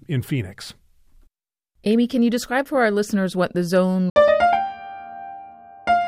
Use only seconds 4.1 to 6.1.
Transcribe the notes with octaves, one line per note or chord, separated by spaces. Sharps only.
D5
D#5
F5
G5
F5